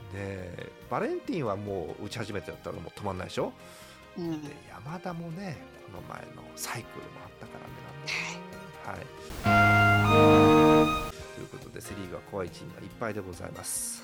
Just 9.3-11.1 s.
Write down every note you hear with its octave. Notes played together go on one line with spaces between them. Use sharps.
G#2 F5
D#3 A#3 D#4 D#6